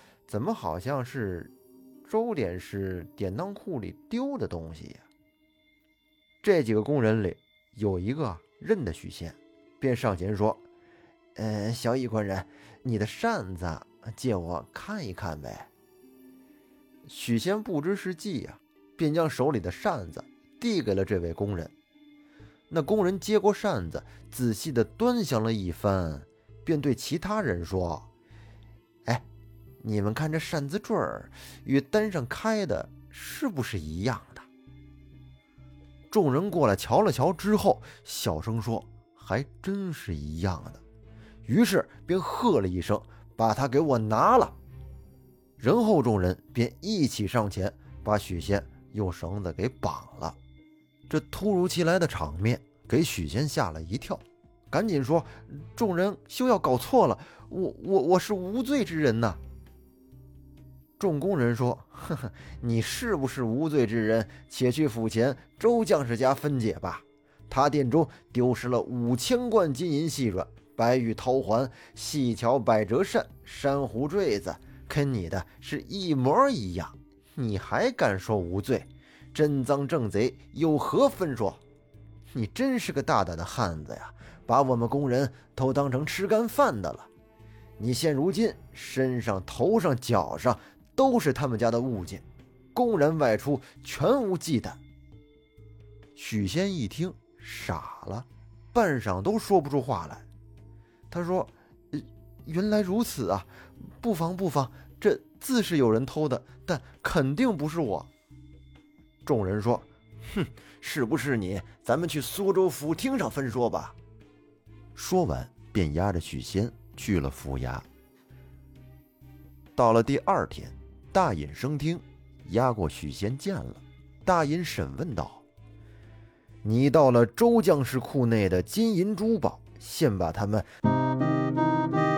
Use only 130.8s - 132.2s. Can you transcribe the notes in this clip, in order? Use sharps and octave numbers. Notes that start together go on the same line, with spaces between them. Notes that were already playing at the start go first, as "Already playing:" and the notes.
C3 D#4
D#3 G4 D#5
E3 D#4
D#3 G4 D#5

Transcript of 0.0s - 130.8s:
怎么好像是……”周点是典当库里丢的东西呀。这几个工人里有一个认得许仙，便上前说：“嗯，小乙官人，你的扇子借我看一看呗。”许仙不知是计呀，便将手里的扇子递给了这位工人。那工人接过扇子，仔细的端详了一番，便对其他人说。你们看这扇子坠儿与单上开的是不是一样的？众人过来瞧了瞧之后，小声说：“还真是一样的。”于是便喝了一声：“把他给我拿了！”然后众人便一起上前，把许仙用绳子给绑了。这突如其来的场面给许仙吓了一跳，赶紧说：“众人休要搞错了，我我我是无罪之人呐！”众工人说：“呵呵，你是不是无罪之人？且去府前周将士家分解吧。他店中丢失了五千贯金银细软、白玉桃环、细巧百折扇、珊瑚坠子，跟你的是一模一样。你还敢说无罪？真赃正贼有何分说？你真是个大胆的汉子呀！把我们工人都当成吃干饭的了。你现如今身上、头上、脚上……”都是他们家的物件，公然外出，全无忌惮。许仙一听傻了，半晌都说不出话来。他说：“原来如此啊，不妨不妨，这自是有人偷的，但肯定不是我。”众人说：“哼，是不是你？咱们去苏州府厅上分说吧。”说完，便押着许仙去了府衙。到了第二天。大隐升厅，押过许仙见了。大隐审问道：“你到了周将士库内的金银珠宝，现把他们